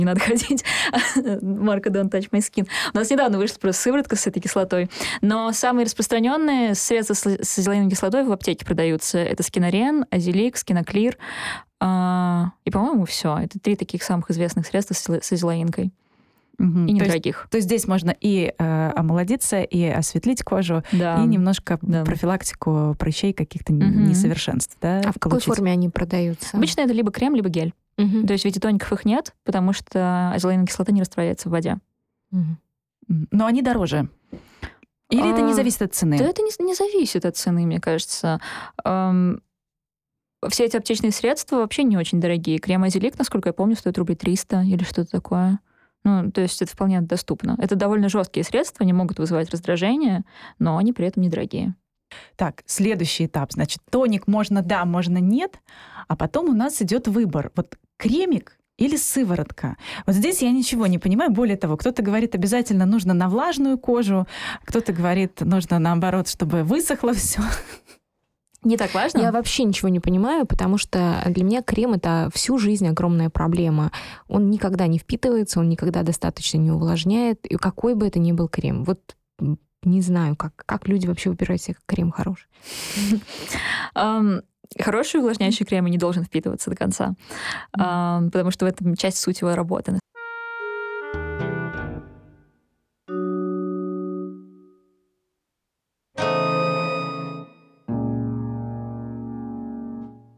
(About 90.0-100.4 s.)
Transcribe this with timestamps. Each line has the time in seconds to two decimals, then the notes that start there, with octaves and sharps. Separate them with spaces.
90.17 A#4
90.59 G#4
91.01 D4
91.14 D#2
91.39 C3 E3 G3
91.73 G1 D#2
93.08 F#3 D4 F#4 C#5 D#6
96.18 C#3 E3 A3 B3 D#4 C5 D#6
97.88 C#2 A#2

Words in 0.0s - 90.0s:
надо ходить. Марка Don't Touch My Skin. У нас недавно вышла просто сыворотка с этой кислотой. Но самые распространенные средства с азелаиновой кислотой в аптеке продаются. Это скинорен, азелик, скиноклир. А, и, по-моему, все. Это три таких самых известных средства с азелаинкой. Угу. И недорогих. То, то есть здесь можно и э, омолодиться, и осветлить кожу, да. и немножко да. профилактику прыщей каких-то угу. несовершенств. Да, а в какой форме они продаются? Обычно это либо крем, либо гель. Угу. То есть в виде тоников их нет, потому что азелаиновая кислота не растворяется в воде. Угу. Но они дороже. Или а, это не зависит от цены? Да это не, не зависит от цены, мне кажется. Эм, все эти аптечные средства вообще не очень дорогие. Крем Азелик, насколько я помню, стоит рублей 300 или что-то такое. Ну, то есть это вполне доступно. Это довольно жесткие средства, они могут вызывать раздражение, но они при этом недорогие. Так, следующий этап. Значит, тоник можно да, можно нет, а потом у нас идет выбор. Вот кремик или сыворотка. Вот здесь я ничего не понимаю. Более того, кто-то говорит, обязательно нужно на влажную кожу, кто-то говорит, нужно наоборот, чтобы высохло все. Не так важно? Я вообще ничего не понимаю, потому что для меня крем это всю жизнь огромная проблема. Он никогда не впитывается, он никогда достаточно не увлажняет, и какой бы это ни был крем. Вот не знаю, как, как люди вообще выбирают себе крем хороший. Хороший увлажняющий крем не должен впитываться до конца, mm. потому что в этом часть суть его работы на